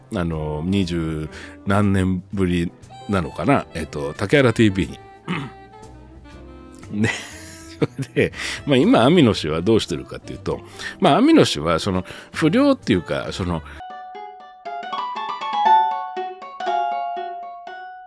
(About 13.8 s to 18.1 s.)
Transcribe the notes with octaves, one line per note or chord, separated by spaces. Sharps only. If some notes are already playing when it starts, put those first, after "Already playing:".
Already playing: F#5
D5
G#4
D5
G#4 F5
F#5
D5 C#6
B5 D6
G#4 A5 C#6
B5 D6
D5 A5 C#6
G#5 B5
F#4 F#5 A5
C#5
F#4
C#5
F#5
F#4 F5 G#5
C#5
F#4
C#5
F#4 F#5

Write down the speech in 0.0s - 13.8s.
あの、二十何年ぶりなのかな。えっと、竹原 TV に。ね。で、まあ今、網野氏はどうしてるかっていうと、まあ網野氏は、その、不良っていうか、その、